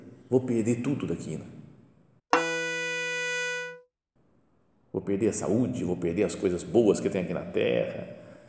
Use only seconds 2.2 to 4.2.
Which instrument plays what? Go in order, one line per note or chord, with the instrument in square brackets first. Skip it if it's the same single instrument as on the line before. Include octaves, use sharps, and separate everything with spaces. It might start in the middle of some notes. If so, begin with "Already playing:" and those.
[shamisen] E3 [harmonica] B4